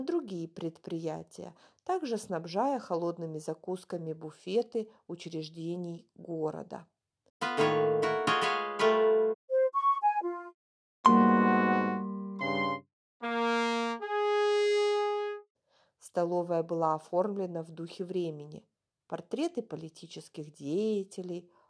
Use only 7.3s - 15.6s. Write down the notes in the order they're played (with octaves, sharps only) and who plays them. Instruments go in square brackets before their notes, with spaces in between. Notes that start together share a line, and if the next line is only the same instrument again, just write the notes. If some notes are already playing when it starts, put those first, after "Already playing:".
[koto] B3 F4 B4
A2 D#3 A#3 F4 B4 C#5
E4 F#4 A#4
F4 F#4 G#4 A#4 C#5 D#5
G#3 G#4 B4 C#5 F5
G3 A3 F4 A#4 B4 C#5
[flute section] C5
C#6
G#5
F4
[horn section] G#2 B3 F#4 [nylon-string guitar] G3 A#3 [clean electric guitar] C6
[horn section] G2 C#3 C6
A#3
G#4